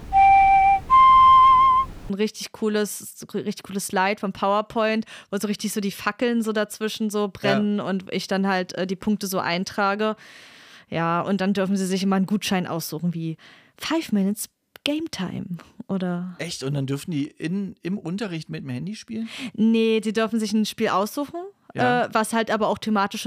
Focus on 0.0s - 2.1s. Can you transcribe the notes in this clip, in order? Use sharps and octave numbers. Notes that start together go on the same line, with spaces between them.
G5
C6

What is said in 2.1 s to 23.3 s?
ein richtig cooles, richtig cooles Slide vom PowerPoint, wo so richtig so die Fackeln so dazwischen so brennen und ich dann halt äh, die Punkte so eintrage. Ja, und dann dürfen sie sich immer einen Gutschein aussuchen, wie Five Minutes Game Time oder Echt? Und dann dürfen die in, im Unterricht mit dem Handy spielen? Nee, die dürfen sich ein Spiel aussuchen, Ja. äh, was halt aber auch thematisch